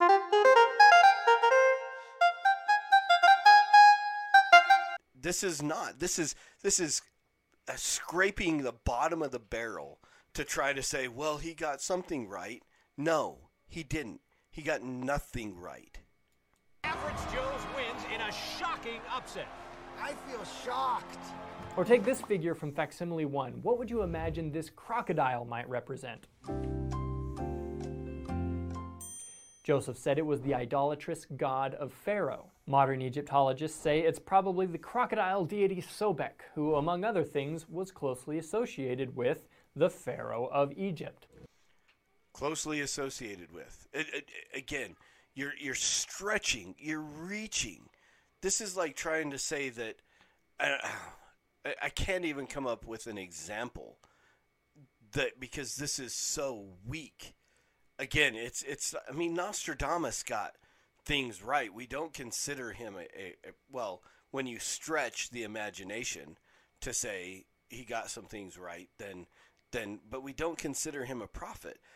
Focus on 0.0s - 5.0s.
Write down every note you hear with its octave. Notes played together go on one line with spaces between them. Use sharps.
F4
G4
G#4
C5
A#4
G#5
F5
G5
A#4
A#4
C5
F5
G5
G#5
G5
F5
F5
G5
G#5
G#5
G5
F5
G5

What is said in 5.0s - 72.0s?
this is not. This is this is scraping the bottom of the barrel to try to say, well, he got something right. No, he didn't. He got nothing right. Average Joe's wins in a shocking upset. I feel shocked. Or take this figure from facsimile 1. What would you imagine this crocodile might represent? Joseph said it was the idolatrous god of Pharaoh. Modern Egyptologists say it's probably the crocodile deity Sobek, who, among other things, was closely associated with the Pharaoh of Egypt. Closely associated with. It, it, again, you're you're stretching, you're reaching. This is like trying to say that I, I can't even come up with an example that because this is so weak. Again, it's it's. I mean, Nostradamus got things right. We don't consider him a, a, a well. When you stretch the imagination to say he got some things right, then then but we don't consider him a prophet.